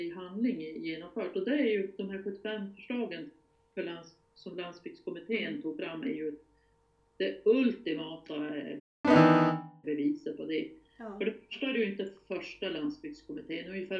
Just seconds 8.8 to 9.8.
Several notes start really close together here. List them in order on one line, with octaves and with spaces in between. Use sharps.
D4 B3 D#4 D#3 E3